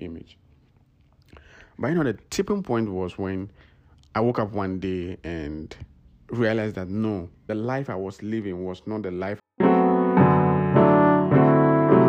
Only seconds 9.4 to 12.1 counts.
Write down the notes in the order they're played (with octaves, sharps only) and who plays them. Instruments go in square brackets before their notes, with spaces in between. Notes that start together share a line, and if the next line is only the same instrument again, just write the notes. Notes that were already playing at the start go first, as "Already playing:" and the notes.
[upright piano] F#3 A3 C4 F#4 [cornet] B3
[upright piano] F#2 D3 F#3
[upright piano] D3 F#3 A3 E4 [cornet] D4
[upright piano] D3 A3 C4 F#4 [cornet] E4
[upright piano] C3 F#3 A3 C4 G4